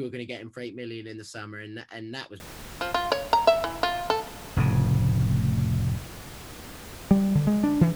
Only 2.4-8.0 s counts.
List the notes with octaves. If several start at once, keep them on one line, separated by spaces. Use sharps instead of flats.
F3
F4
C#5
A#5
E5
E3
F4
A4
F1 A2 C#3
G3
D3
G#3
D4
E3